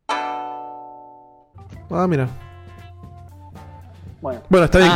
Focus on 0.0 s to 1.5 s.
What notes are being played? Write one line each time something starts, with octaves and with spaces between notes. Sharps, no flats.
B2 B3 D4 A4